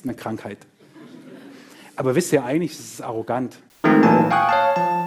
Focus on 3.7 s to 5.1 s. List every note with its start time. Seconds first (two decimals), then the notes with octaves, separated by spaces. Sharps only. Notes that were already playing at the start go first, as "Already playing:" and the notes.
3.84 D#3 F3 G#3 A3 C4 D#4
4.03 B1 A#2 E3 A#3 G#5 A5
4.31 F5 G5 G#5 C#6 D#6 F#6
4.49 C#5 F5 A5
4.76 F3 A5